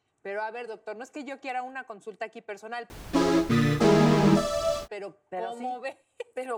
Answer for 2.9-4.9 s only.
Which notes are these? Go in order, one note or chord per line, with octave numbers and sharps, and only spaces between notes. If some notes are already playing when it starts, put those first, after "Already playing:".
F3 C#4 E4 G#4
A#2 D3 D#6 A6 B6
D#3 G3 G#3 A#3 E4 G#4
D5 E5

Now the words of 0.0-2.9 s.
Pero a ver, doctor, no es que yo quiera una consulta aquí personal,